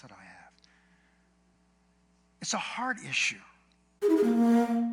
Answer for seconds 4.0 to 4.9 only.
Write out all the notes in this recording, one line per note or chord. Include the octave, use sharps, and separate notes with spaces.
G#4
E4
G#4
A#3